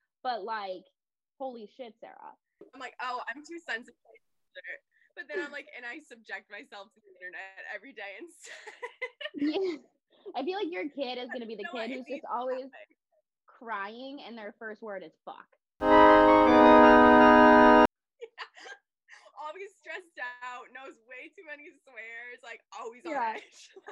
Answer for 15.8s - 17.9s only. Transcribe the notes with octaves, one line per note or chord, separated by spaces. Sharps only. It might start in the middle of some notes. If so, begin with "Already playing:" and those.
Already playing: C4 D#4 G#4
B5
C6
C#6
B3 D#4 G#4 D6
D#6
F6
F6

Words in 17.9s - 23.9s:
Yeah. Always stressed out, knows way too many swears, like always yeah.